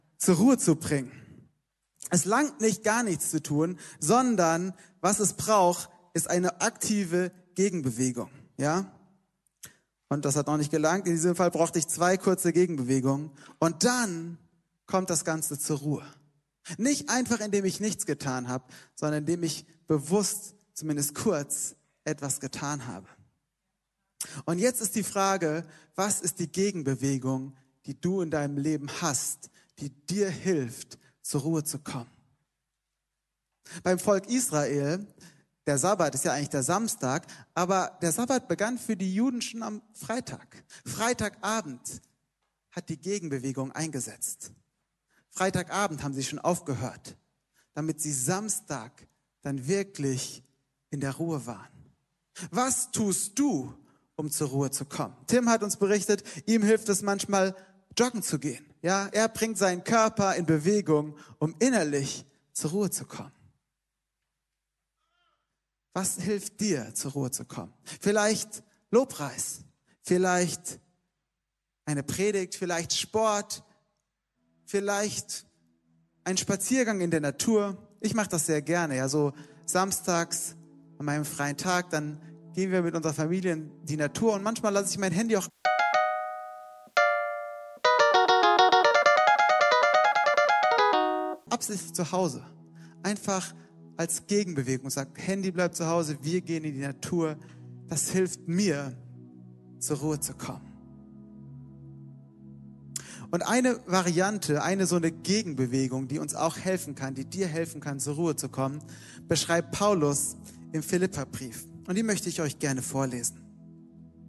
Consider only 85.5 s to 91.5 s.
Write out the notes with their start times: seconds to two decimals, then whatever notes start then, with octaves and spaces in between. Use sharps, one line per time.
85.65 D#5 F#5
85.79 F5 G#5
85.94 D#5 F#5
86.97 D5 F5
87.85 B4 D#5
87.99 A#4 D5
88.14 F#4 A#4
88.28 F#4 A#4
88.43 F4 G#4
88.59 F#4 A#4
88.72 F#4 A#4
88.84 A#4 D5
88.95 D5 F5
89.06 D5 F5
89.17 D#5 F#5
89.27 F5 G#5
89.39 F5 G#5
89.49 D#5 F#5
89.61 D5 F5
89.71 B4 D#5
89.83 D5 F5
89.94 D#5 F#5
90.04 F5 G#5
90.15 F5 G#5
90.26 D5 F5
90.37 D5 F5
90.49 F5 G#5
90.63 D#5 F#5
90.71 A#4
90.78 G#4 B4
90.93 D#4 F#4